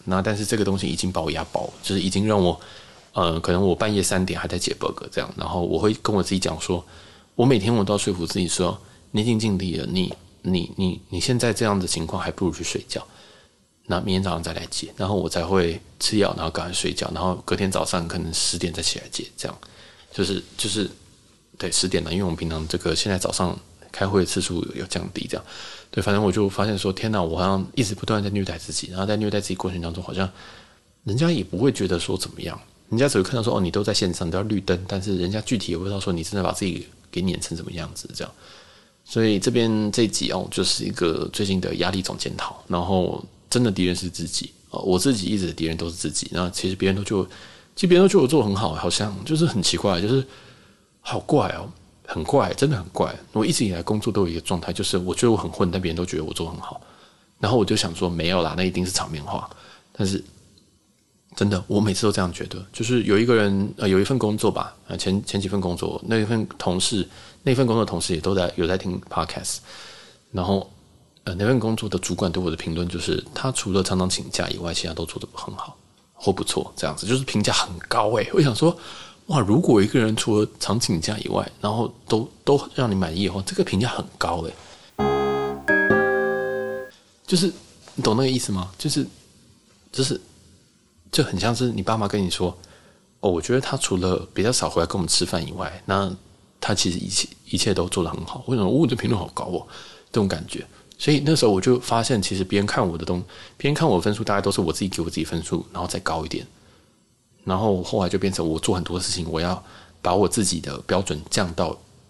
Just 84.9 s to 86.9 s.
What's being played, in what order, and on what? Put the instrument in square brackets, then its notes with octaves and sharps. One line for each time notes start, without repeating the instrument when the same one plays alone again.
[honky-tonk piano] C#2 [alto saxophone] G#4
[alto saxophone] G3 [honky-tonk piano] D#4 [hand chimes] G#6
[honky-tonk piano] A1 F6 [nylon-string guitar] G4 [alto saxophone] C5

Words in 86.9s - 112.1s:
就是你懂那个意思吗？就是就是就很像是你爸妈跟你说，哦，我觉得他除了比较少回来跟我们吃饭以外，那他其实一切一切都做得很好。为什么？我这评论好高哦，这种感觉。所以那时候我就发现，其实别人看我的东，别人看我的分数，大概都是我自己给我自己分数，然后再高一点。然后后来就变成我做很多事情，我要把我自己的标准降到